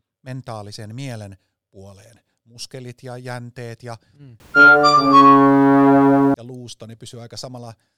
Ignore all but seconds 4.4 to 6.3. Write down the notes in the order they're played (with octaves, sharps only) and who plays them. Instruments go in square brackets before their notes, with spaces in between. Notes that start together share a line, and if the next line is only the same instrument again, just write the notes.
[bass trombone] D3 [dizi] F6
[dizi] D6
[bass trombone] C#3
[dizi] C#6